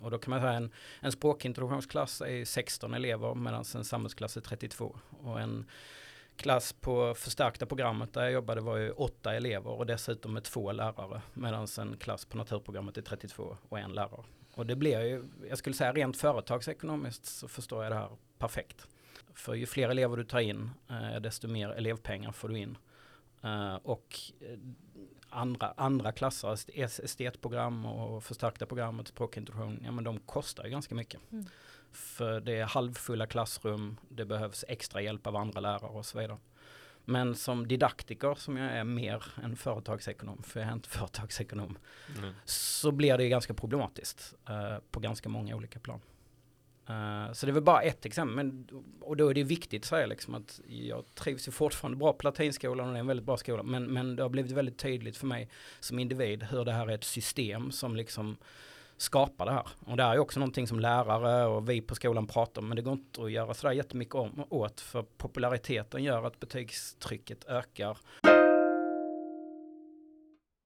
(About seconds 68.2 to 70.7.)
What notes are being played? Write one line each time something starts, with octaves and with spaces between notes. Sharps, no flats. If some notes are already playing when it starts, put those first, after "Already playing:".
D#4 F4 C5 D#5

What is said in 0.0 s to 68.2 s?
Och då kan man säga en, en språkintroduktionsklass är 16 elever medan en samhällsklass är 32. Och en klass på förstärkta programmet där jag jobbade var ju åtta elever och dessutom med två lärare. Medan en klass på naturprogrammet är 32 och en lärare. Och det blir ju, jag skulle säga rent företagsekonomiskt så förstår jag det här perfekt. För ju fler elever du tar in, eh, desto mer elevpengar får du in. Eh, och eh, andra, andra klasser, estetprogram och förstärkta programmet, språkintroduktion, ja men de kostar ju ganska mycket. Mm. För det är halvfulla klassrum, det behövs extra hjälp av andra lärare och så vidare. Men som didaktiker som jag är mer än företagsekonom, för jag är inte företagsekonom, mm. så blir det ganska problematiskt uh, på ganska många olika plan. Uh, så det är väl bara ett exempel, men, och då är det viktigt att säga liksom att jag trivs ju fortfarande bra på Latinskolan och det är en väldigt bra skola, men, men det har blivit väldigt tydligt för mig som individ hur det här är ett system som liksom skapar det här. Och det här är också någonting som lärare och vi på skolan pratar om, men det går inte att göra sådär jättemycket om, åt, för populariteten gör att betygstrycket ökar